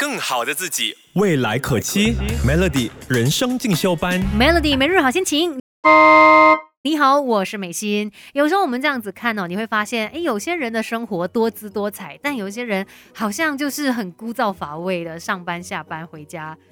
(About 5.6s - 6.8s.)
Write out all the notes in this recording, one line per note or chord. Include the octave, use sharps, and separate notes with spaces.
D#4 C6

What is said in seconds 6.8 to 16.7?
你好，我是美心。有时候我们这样子看哦，你会发现，哎，有些人的生活多姿多彩，但有些人好像就是很枯燥乏味的，上班下班回家。